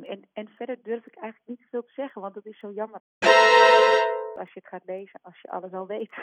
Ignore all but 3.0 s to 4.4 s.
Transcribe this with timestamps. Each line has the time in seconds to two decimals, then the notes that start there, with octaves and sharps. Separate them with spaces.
3.23 A4 B4 C5 E5 A#5